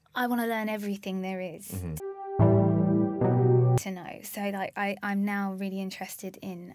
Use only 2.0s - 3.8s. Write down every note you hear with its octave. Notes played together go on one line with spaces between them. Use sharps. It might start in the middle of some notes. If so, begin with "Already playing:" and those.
Already playing: G4
A2 E3 G3
B2 F#3